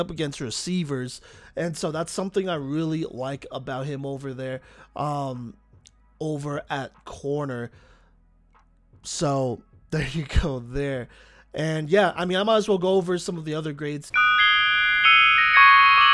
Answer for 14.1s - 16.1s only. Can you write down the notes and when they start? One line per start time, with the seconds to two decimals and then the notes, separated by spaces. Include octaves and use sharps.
14.14 D#6 F#6 D7
14.38 G#6 C7 G7
15.04 E6 C#7 D#7 F7 G7
15.38 A#6
15.54 C#6 G#6 A#6 C#7
15.98 D6 F#7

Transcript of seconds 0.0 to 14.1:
up against receivers. And so that's something I really like about him over there um over at corner. So there you go there. And yeah, I mean, I might as well go over some of the other grades